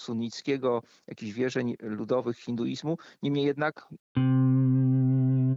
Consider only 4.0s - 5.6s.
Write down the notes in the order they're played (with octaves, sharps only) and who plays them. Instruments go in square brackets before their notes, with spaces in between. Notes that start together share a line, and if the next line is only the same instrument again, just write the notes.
[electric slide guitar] C3